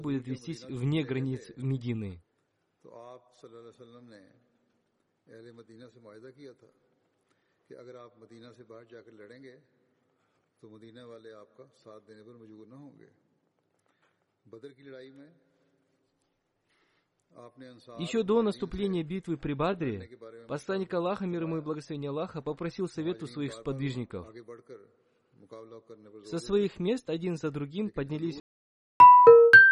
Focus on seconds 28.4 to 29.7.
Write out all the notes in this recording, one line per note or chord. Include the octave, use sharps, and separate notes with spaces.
B5
A#4
G6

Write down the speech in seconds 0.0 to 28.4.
будет вестись вне границ Медины. तो आप सल्लल्लाहु अलैहि वसल्लम ने अहले मदीना से माहिदा किया था कि अगर आप मदीना से बाहर जाकर लड़ेंगे तो मदीना वाले आपका साथ देने पर मजबूर न होंगे बदर की लड़ाई में आपने अंसार еще до наступления битвы при Бадре, посланник Аллаха, мир ему и благословение Аллаха, попросил совет у своих сподвижников. Со своих мест один за другим поднялись